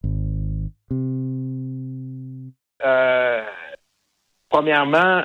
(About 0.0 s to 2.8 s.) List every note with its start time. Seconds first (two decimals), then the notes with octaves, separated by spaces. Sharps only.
0.04 G#1
0.91 C3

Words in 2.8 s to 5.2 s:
Euh, Premièrement,